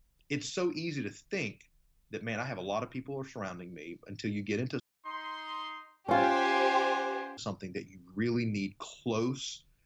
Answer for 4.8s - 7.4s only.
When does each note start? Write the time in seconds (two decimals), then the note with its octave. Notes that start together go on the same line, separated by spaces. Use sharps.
5.05 D#4 C6
6.08 C#4 F4 G4 C5 D5 F#5 G#5